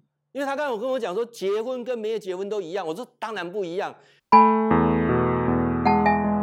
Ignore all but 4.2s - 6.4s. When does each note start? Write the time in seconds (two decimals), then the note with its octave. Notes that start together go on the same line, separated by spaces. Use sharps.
4.32 A3 G#5 B5
4.71 E2
5.09 B2
5.48 E2
5.85 G#3 F#5 A5
6.06 E5 G#5
6.24 G#3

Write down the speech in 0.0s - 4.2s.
因为他刚才跟我讲说，结婚跟没有结婚都一样。我说当然不一样。